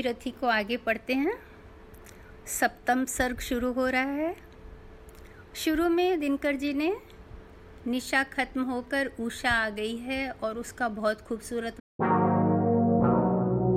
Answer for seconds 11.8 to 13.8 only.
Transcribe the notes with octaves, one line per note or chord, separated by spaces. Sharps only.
G#2 D#3 F#3 A#3
C2 B2 F#3